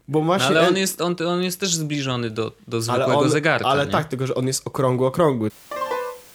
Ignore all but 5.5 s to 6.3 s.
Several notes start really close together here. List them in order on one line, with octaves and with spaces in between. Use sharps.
D5 C5 C6 A5 B4